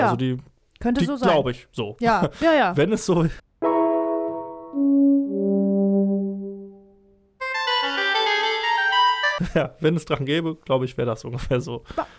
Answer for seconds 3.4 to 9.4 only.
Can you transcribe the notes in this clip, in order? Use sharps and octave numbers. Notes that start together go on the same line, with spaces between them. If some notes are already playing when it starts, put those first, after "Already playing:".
E4 G#4 B4 E5 A#5 C#6
C#4
G3
C5
A5
B4
C#4
G4
A4
G#4
A4
A#5
G5
B5
D5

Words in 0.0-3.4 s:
Ja, also die, Könnte die so sein. glaube ich so. Ja, ja, ja. Wenn es so,